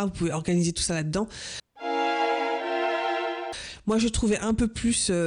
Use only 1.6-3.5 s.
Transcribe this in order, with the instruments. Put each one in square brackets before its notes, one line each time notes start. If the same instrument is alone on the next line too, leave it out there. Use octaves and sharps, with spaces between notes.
[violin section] C#4 E4 A#4 F5 G#5
F4 A#4 E5 G5